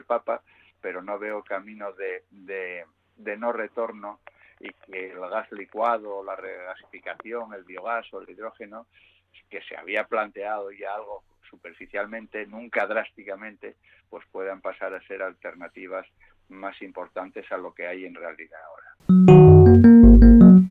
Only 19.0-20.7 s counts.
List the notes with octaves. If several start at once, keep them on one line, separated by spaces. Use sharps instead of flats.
F#3
D#3 F#4
F#2
A#3
A#3
G#1
A#3
F#3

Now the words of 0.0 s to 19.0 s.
el Papa, pero no veo camino de, de, de no retorno y que el gas licuado, la regasificación, el biogás o el hidrógeno, que se había planteado ya algo superficialmente, nunca drásticamente, pues puedan pasar a ser alternativas más importantes a lo que hay en realidad ahora.